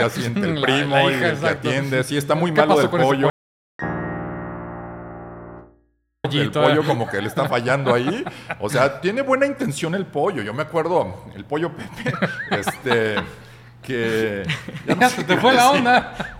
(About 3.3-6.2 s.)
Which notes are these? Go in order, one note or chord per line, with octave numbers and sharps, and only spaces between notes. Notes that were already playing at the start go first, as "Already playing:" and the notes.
A#1 D#2 G#6 A#6